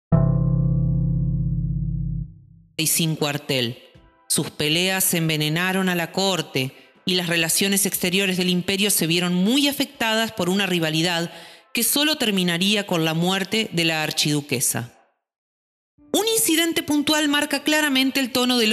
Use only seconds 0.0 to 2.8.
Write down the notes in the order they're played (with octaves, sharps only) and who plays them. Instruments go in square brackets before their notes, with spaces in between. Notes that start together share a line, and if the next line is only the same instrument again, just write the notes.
[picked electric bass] G1 C3 E3